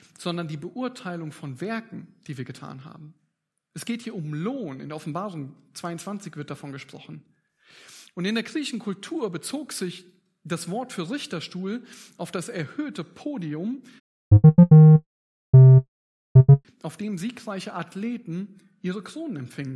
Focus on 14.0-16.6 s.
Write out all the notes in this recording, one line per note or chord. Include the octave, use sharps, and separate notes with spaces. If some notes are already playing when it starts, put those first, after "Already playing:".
G#2
D#3
F3
D#3
C3
C3
C#3